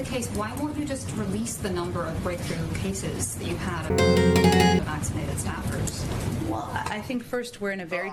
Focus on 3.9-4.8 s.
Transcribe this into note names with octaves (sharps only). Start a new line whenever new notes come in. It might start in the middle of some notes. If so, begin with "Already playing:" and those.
Already playing: F2 C3 F#3
C5
A#4
A#4
G#4
F#4
G#4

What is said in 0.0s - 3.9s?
the case, why won't you just release the number of breakthrough cases that you had